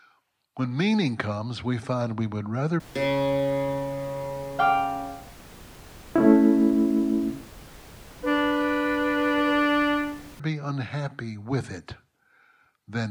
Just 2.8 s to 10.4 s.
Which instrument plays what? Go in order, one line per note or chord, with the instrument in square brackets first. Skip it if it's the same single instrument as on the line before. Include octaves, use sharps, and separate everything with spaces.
[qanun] C#3
[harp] F5 G5 D6
[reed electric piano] A3 C#4 E4
[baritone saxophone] D4 [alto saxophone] B4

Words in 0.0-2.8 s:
When meaning comes, we find we would rather